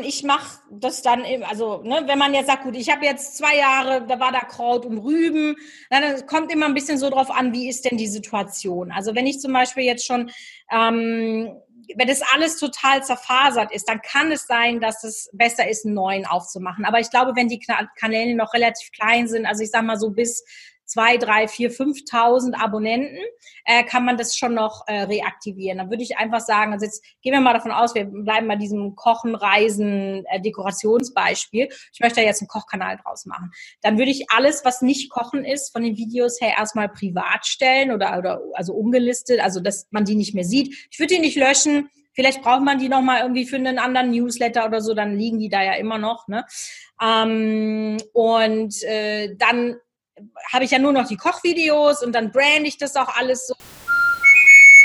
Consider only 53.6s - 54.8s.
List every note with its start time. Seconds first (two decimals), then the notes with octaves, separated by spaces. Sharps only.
53.88 F6
54.24 C#7
54.35 D#7
54.45 C#7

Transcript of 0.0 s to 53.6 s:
Ich mache das dann, also ne, wenn man jetzt sagt, gut, ich habe jetzt zwei Jahre, da war da Kraut und Rüben, dann kommt immer ein bisschen so drauf an, wie ist denn die Situation. Also wenn ich zum Beispiel jetzt schon ähm, wenn das alles total zerfasert ist, dann kann es sein, dass es besser ist, einen neuen aufzumachen. Aber ich glaube, wenn die Kanäle noch relativ klein sind, also ich sage mal so bis zwei, drei, vier, 5.000 Abonnenten, äh, kann man das schon noch äh, reaktivieren. Dann würde ich einfach sagen, also jetzt gehen wir mal davon aus, wir bleiben bei diesem Kochen, Reisen, äh, Dekorationsbeispiel. Ich möchte da jetzt einen Kochkanal draus machen. Dann würde ich alles, was nicht Kochen ist, von den Videos her erstmal privat stellen oder, oder also umgelistet, also dass man die nicht mehr sieht. Ich würde die nicht löschen. Vielleicht braucht man die noch mal irgendwie für einen anderen Newsletter oder so, dann liegen die da ja immer noch. Ne? Ähm, und äh, dann habe ich ja nur noch die Kochvideos und dann brand ich das auch alles so